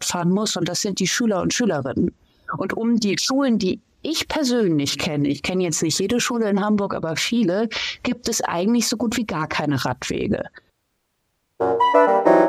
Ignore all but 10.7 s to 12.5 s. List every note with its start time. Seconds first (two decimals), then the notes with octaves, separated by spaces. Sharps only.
11.60 F#2 A#2
11.80 B5
11.93 D4 B4 E5
12.07 G3 A#3
12.25 E3 F#3 G3 C4 D#4 E4